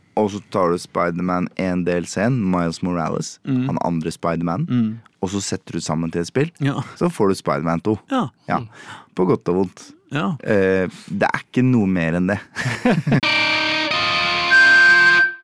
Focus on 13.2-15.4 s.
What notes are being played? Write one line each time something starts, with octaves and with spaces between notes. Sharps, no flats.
D#4 D5
F4 D#5
G6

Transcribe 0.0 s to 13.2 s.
og så tar du Spiderman 1 DLC-en, Miles Morales, han andre Spiderman, Mm. og så setter du sammen til et spill, Ja. så får du Spiderman 2. Ja. Ja. På godt og vondt. ja. Eh, det er ikke noe mer enn det.